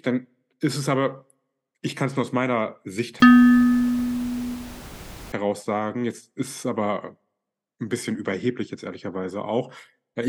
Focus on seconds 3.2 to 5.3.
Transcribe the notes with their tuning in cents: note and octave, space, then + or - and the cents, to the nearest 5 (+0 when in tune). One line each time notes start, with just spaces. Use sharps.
B3 -15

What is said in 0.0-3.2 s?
Dann ist es aber ich kann's nur aus meiner Sicht